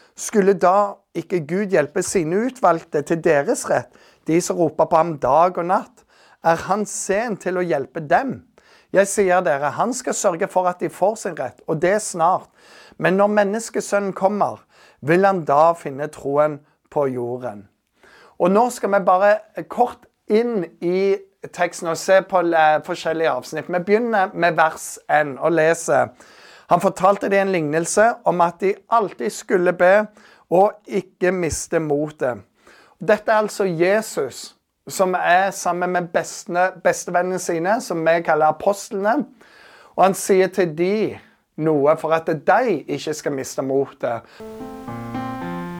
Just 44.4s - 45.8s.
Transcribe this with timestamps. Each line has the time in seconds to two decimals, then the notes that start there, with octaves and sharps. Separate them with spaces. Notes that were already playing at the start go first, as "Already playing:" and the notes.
Already playing: A3
44.60 C4
44.88 A#2
45.14 C4
45.41 F3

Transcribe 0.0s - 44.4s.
Skulle da ikke Gud hjelpe sine utvalgte til deres rett, de som roper på ham dag og natt? Er han sen til å hjelpe dem? Jeg sier dere, han skal sørge for at de får sin rett, og det snart. Men når menneskesønnen kommer, vil han da finne troen på jorden. Og nå skal vi bare kort inn i teksten og se på forskjellige avsnitt. Vi begynner med vers 1 og leser. Han fortalte dem en lignelse om at de alltid skulle be og ikke miste motet. Dette er altså Jesus som er sammen med bestevennene sine, som vi kaller apostlene. Og han sier til de noe for at de ikke skal miste motet.